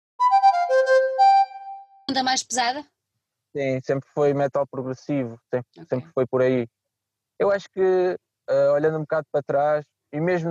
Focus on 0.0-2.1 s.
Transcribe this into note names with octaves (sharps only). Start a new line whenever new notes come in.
B5
G5
G5
F5
C5
C5
G5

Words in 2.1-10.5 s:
onda mais pesada? Sim, sempre foi metal progressivo, sempre, okay. sempre foi por aí. Eu acho que, uh, olhando um bocado para trás, e mesmo